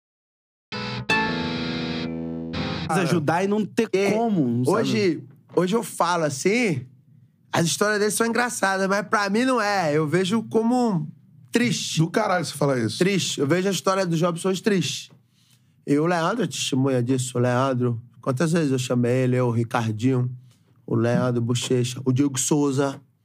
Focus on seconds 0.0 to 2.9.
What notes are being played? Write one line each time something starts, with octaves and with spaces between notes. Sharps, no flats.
B1 G#3 A4 B4
A1 F#3 A3 A#3 A4 A5 C#6
E2
F2 B2 D#3 G#3 C4